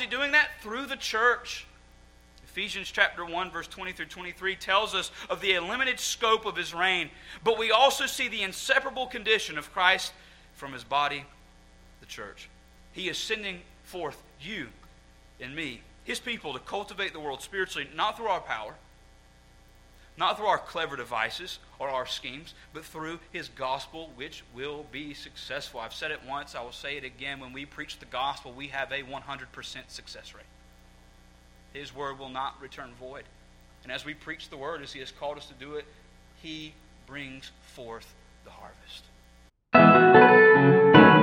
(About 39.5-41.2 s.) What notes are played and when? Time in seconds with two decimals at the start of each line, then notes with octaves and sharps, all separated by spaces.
39.75 E3 G#3 B3 E5
39.95 F#4
40.14 F#3 B3 A4
40.21 B4
40.29 A4
40.55 C#3 F#3 C#4
40.94 D#3 F#3 A3 C#4 B4